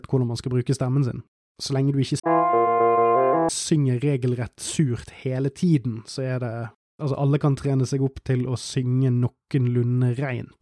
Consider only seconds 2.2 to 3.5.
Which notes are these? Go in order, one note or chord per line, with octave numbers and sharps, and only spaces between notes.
E3 F4
A#2
A#2
A#2
A#2
C3
E3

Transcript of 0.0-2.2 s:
hvordan man skal bruke stemmen sin. Så lenge du ikke